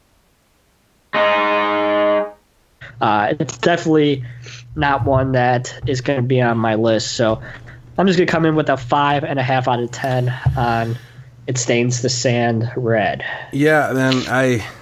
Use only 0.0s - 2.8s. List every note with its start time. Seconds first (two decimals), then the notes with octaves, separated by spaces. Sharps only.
1.14 G#3 D#4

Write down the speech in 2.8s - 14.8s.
uh, it's definitely not one that is going to be on my list. So I'm just gonna come in with a five and a half out of ten on it stains the sand red. Yeah, man, I